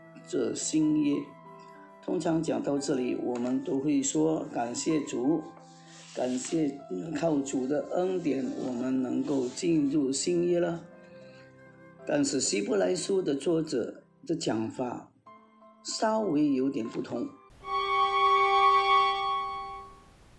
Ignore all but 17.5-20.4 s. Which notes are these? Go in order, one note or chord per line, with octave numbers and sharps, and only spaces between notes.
G4 C#6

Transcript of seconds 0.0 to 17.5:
这新约。通常讲到这里，我们都会说感谢主。感谢靠主的恩典，我们能够进入新约了。但是希伯来书的作者的讲法稍微有点不同。